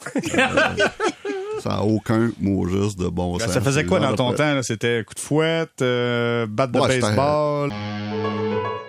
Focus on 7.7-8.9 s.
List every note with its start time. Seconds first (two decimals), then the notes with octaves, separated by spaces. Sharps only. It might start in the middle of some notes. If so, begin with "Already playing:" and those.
Already playing: G#2
8.11 A4
8.24 C#5
8.37 A4
8.51 B4
8.65 C#5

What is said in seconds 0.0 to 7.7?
Euh, ça n'a aucun mot juste de bon sens. ça faisait quoi dans ton de- temps? là? C'était coup de fouette, euh, batte de Ouais, baseball?